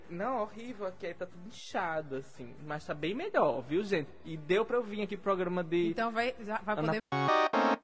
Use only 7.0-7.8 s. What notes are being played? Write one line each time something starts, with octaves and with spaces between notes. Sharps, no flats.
C#3 F#4 C#6
D#4 F#4 G4 D5 D#5
A3 A#3 C4 C#4 D#4